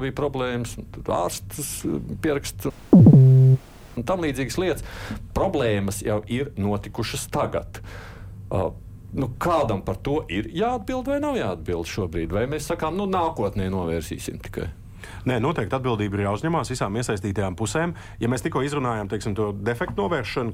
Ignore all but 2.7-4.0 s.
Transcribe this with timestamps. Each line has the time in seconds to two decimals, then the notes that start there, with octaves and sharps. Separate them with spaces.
2.93 F3
3.00 G#2
3.06 C#3
3.13 C3